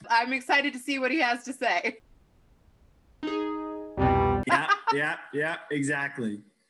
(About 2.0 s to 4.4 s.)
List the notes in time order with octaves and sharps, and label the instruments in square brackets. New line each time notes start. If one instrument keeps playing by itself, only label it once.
[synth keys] D#4 G#4
[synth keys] C2 F2 B2 [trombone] G3